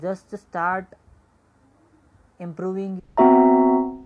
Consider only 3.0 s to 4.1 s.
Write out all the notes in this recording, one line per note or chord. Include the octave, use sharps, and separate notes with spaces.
B3 C4 F#4 E5 A#5